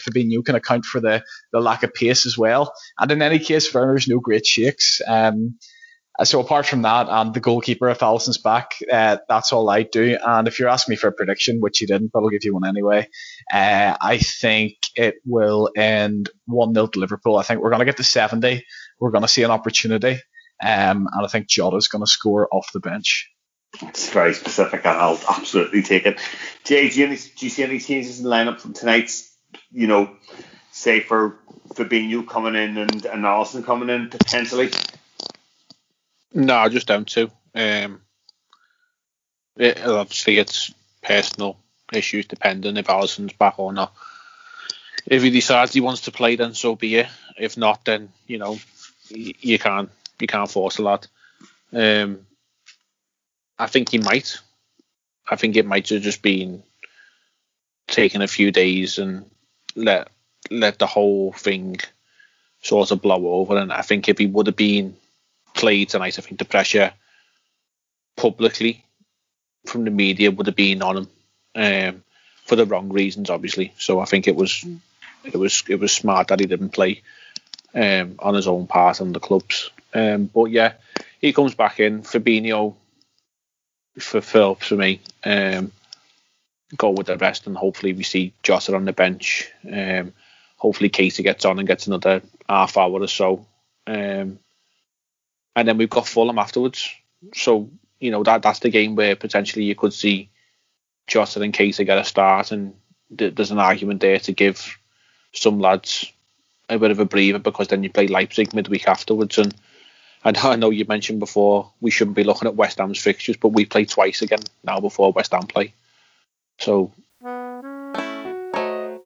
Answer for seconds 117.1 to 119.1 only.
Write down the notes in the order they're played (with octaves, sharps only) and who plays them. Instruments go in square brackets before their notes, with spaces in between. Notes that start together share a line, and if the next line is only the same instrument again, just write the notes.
[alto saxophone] B3
C#4
[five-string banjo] A3 E4
[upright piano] F#4
[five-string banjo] A3 C#5 [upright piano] F#4 C5 A#5 [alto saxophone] D#5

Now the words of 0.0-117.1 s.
Fabinho can account for the, the lack of pace as well. And in any case, Werner's no great shakes. Um, so apart from that and the goalkeeper, if Alisson's back, uh, that's all I do. And if you're asking me for a prediction, which you didn't, but I'll give you one anyway, uh, I think it will end 1-0 to Liverpool. I think we're going to get to 70. We're going to see an opportunity. Um, and I think Jota's going to score off the bench. It's very specific, and I'll absolutely take it. Jay, do you, any, do you see any changes in the lineup from tonight's? You know, say for Fabinho coming in and, and Alisson coming in potentially. No, I just down to. Um, it, obviously, it's personal issues depending if Alisson's back or not. If he decides he wants to play, then so be it. If not, then you know you can't you can't force a lot. Um, I think he might. I think it might have just been taken a few days and let let the whole thing sort of blow over. And I think if he would have been played tonight, I think the pressure publicly from the media would have been on him um, for the wrong reasons, obviously. So I think it was it was it was smart that he didn't play um, on his own part and the clubs. Um, but yeah, he comes back in. Fabinho for Phil for me. Um, go with the rest, and hopefully we see Jota on the bench. Um, hopefully Casey gets on and gets another half hour or so. Um, and then we've got Fulham afterwards. So you know that that's the game where potentially you could see Jota and Keita get a start, and th- there's an argument there to give some lads a bit of a breather because then you play Leipzig midweek afterwards. And I know you mentioned before we shouldn't be looking at West Ham's fixtures, but we play twice again now before West Ham play. So